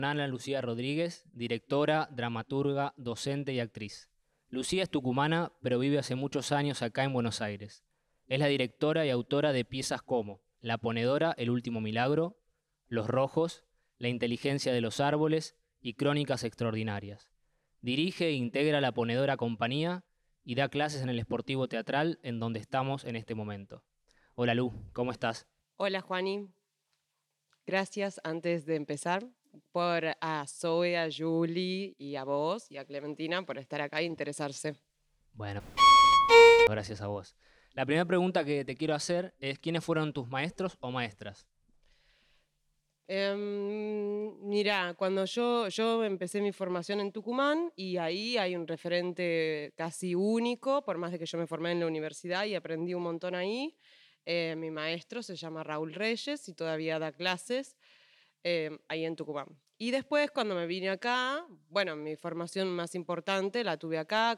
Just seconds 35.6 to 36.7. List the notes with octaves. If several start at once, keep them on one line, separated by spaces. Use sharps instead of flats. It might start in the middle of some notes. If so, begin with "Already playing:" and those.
C#6
A#4